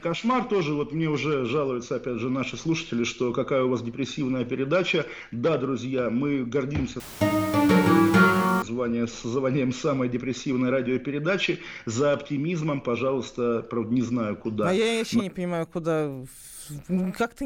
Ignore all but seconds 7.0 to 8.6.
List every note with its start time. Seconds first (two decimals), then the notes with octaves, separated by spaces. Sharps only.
7.21 D#4
7.54 D4
7.69 F#3 A#4
7.86 E3
8.14 F#3 A#3 F4